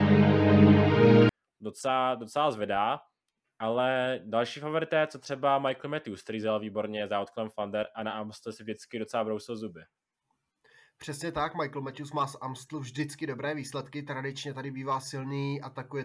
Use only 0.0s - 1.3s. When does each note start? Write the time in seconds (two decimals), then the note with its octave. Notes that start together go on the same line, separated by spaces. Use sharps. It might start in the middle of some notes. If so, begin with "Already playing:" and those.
Already playing: G2 D3 G#3 D#4
0.84 A#2 G#3 D#4 A#4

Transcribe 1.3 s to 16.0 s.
docela, docela zvedá, ale další favorité, co třeba Michael Matthews, který zel výborně za odkolem Flander a na Amstel si vždycky docela brousil zuby. Přesně tak, Michael Matthews má z Amstlu vždycky dobré výsledky, tradičně tady bývá silný, atakuje